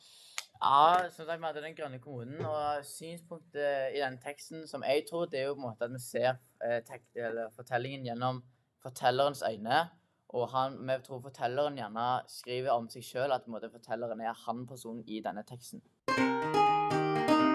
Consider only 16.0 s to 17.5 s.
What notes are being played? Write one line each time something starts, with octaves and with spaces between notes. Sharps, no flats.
C5
C3 A#4
D#3
G#4
D#3
D#3 G4
A#3
D#4
C3